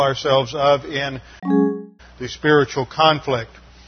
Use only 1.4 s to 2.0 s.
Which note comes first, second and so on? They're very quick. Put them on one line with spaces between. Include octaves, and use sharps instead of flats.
F#3 C#4 G#3 G#4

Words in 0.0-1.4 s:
ourselves of in